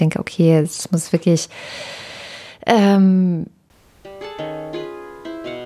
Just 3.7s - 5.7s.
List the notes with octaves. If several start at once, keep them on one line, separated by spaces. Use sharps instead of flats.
G3
G#4 A4 F#5 A5
D#3 C#4
F4 G#4 B4
E4 C5
B2 F5 F#5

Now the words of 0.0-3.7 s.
denke, okay, es muss wirklich, ähm,